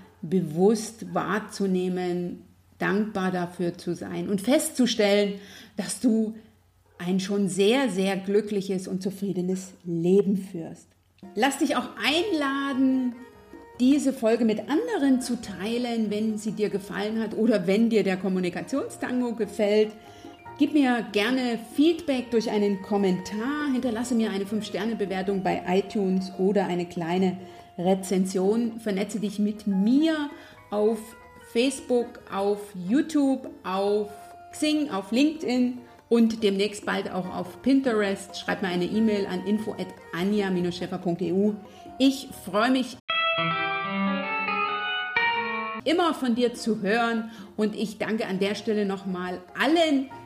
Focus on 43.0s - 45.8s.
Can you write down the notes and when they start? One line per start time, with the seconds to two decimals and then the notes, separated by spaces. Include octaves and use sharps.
43.10 E5
43.38 E3
43.51 G4
43.84 G3
44.07 C#4
44.23 A4
44.48 G#4
44.69 F#5
45.17 A#4
45.36 A3